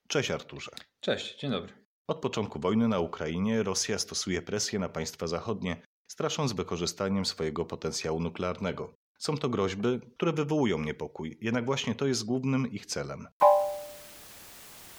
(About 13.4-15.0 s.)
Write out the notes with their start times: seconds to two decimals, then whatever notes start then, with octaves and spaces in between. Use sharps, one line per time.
13.41 D5 G5 G#5 B5 C6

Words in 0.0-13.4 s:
Cześć Arturze. Cześć, dzień dobry. Od początku wojny na Ukrainie Rosja stosuje presję na państwa zachodnie, strasząc wykorzystaniem swojego potencjału nuklearnego. Są to groźby, które wywołują niepokój, jednak właśnie to jest głównym ich celem.